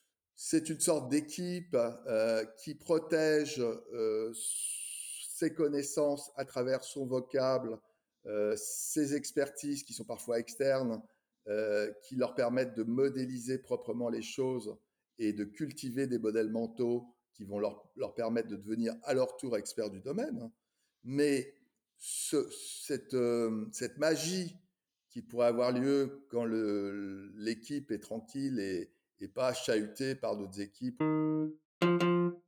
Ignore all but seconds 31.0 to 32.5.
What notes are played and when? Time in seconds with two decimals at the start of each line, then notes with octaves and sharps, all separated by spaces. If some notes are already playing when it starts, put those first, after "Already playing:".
Already playing: D#3
31.82 F3
32.00 F3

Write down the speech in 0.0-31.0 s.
c'est une sorte d'équipe qui protège ses connaissances à travers son vocable, euh, ces expertises qui sont parfois externes, euh, qui leur permettent de modéliser proprement les choses et de cultiver des modèles mentaux qui vont leur, leur permettre de devenir à leur tour experts du domaine. Mais ce, cette, euh, cette magie qui pourrait avoir lieu quand l'équipe est tranquille et, et pas chahutée par d'autres équipes